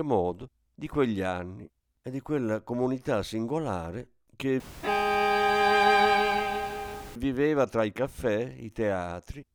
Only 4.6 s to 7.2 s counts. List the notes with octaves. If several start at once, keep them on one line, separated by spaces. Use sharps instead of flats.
G#3 G5